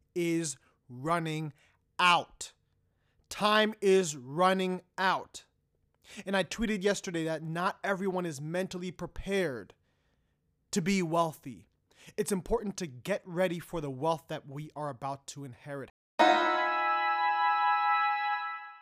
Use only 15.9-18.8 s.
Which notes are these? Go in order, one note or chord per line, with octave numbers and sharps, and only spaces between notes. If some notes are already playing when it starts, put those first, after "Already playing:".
D#4 F4 F#5 G#5 B5 E6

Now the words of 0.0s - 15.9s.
is running out. Time is running out. And I tweeted yesterday that not everyone is mentally prepared to be wealthy. It's important to get ready for the wealth that we are about to inherit.